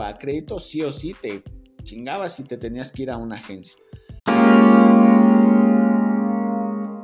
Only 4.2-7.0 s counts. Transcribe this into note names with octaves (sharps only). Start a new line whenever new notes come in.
G#3 A#3 C#4 F4 G4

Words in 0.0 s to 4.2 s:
a crédito, sí o sí, te chingabas y te tenías que ir a una agencia.